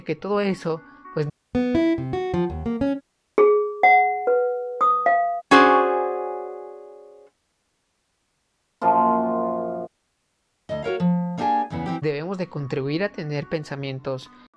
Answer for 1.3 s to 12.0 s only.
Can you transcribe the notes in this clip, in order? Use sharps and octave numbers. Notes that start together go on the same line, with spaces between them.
B3
E4
C3
F#4
F3
D#2
A#3
C#4
G#4
F#5
B4
D#6
F5
C#4 F#4 G#4 C5 D5
F#2 A#2 F3 F4
D2 D#5
F#4 A#4 C#5 F5
F3
A#3 D4 D#4 G4 G#4 G#5
E2 C#3 E3 B3
E3 C4 G4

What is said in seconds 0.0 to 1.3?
que todo eso pues